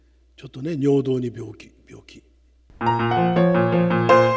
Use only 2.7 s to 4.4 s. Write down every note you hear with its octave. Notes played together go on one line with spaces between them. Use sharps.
A#2
A#5
A#2
F#5
F3
F3 C#5
A#2
F3
A#2
A#2 C5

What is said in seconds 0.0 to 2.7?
ちょっとね尿道に病気病気、